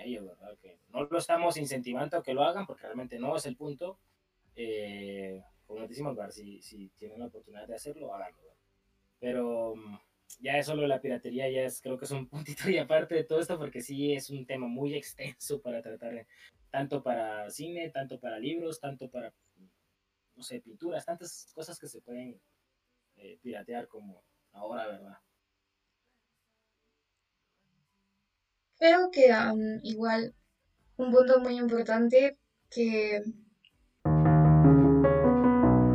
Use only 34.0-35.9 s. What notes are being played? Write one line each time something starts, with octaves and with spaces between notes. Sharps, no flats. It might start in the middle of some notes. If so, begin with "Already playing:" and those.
D#2
D#2
D#2
C#3
C#3
C#4
B3
B3
B1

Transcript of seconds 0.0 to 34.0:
ello, ¿verdad? Que no lo estamos incentivando a que lo hagan porque realmente no es el punto. Eh, como decimos, si, si tienen la oportunidad de hacerlo, háganlo. Pero mm, ya es solo la piratería, ya es, creo que es un puntito y aparte de todo esto, porque sí es un tema muy extenso para tratar, tanto para cine, tanto para libros, tanto para, no sé, pinturas, tantas cosas que se pueden eh, piratear como ahora, ¿verdad? Creo que igual un punto muy importante que,